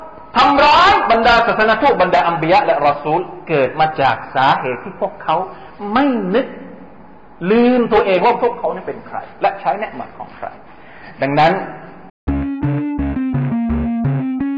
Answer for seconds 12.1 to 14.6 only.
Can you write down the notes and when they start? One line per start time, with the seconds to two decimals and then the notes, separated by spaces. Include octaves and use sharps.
12.28 C#2 C#4
12.63 C#3 D4
12.99 C#2 C#4
13.16 C4
13.34 C#3 B3
13.51 A#3
13.70 C#2 A#3
14.05 C#3 C4
14.40 C#4